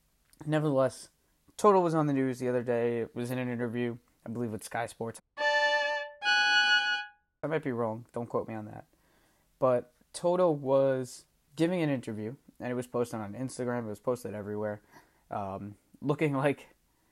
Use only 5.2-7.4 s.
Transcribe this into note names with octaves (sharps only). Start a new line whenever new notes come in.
D5 A5
G#5 F#6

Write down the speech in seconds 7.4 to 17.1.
I might be wrong. Don't quote me on that. But Toto was giving an interview, and it was posted on Instagram. It was posted everywhere, um, looking like